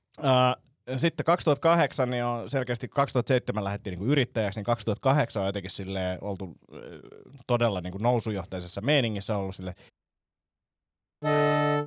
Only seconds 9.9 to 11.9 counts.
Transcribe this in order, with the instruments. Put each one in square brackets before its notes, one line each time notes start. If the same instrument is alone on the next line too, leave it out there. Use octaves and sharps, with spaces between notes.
[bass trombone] D3 [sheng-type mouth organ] A4 [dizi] D#5